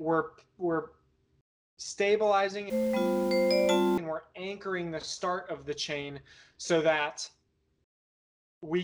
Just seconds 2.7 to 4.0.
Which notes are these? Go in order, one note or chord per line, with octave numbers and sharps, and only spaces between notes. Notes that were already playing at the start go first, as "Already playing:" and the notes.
Already playing: A3 C5
G3 B3 F4
C5
D5
G3 C4 F4 A5